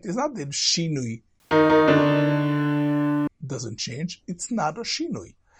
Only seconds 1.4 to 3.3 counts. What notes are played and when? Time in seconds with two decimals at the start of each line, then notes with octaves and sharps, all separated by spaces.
1.51 D#3 D#4
1.70 D#3 D#4
1.88 D3 D4